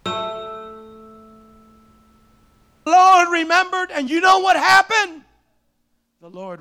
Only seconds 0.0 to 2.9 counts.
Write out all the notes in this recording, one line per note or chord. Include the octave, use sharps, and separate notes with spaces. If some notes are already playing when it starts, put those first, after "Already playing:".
A3 E6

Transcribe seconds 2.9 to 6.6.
Lord remembered. And you know what happened? The Lord